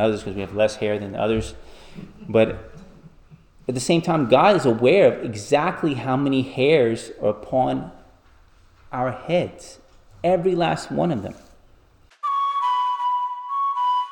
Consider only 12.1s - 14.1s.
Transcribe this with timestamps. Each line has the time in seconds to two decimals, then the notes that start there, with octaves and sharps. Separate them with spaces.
12.23 D6
12.27 C#6
12.61 B5
12.99 B5
13.49 C#6
13.75 B5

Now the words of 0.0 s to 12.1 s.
others because we have less hair than others. But at the same time, God is aware of exactly how many hairs are upon our heads every last one of them.